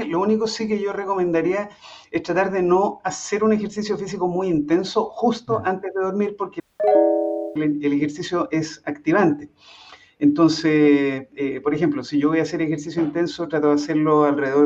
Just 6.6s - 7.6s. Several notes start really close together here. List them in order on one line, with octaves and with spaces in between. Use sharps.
D#5 G#4 F#5 D5 E4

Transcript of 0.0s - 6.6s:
Lo único sí que yo recomendaría es tratar de no hacer un ejercicio físico muy intenso justo antes de dormir porque